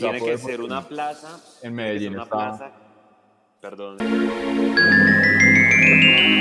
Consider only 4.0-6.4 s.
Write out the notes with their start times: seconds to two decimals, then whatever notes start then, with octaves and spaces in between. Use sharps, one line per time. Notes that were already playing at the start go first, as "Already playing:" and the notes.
Already playing: A3 C#4 F4 A#4
4.77 G2 E3 G#3 C4 G#6
4.92 A6
5.07 A#6
5.23 B6
5.40 C7
5.55 C#7
5.71 D7
5.82 D#7
5.87 E7
6.02 G#3 C4 D#4 F#4 F7
6.18 F#7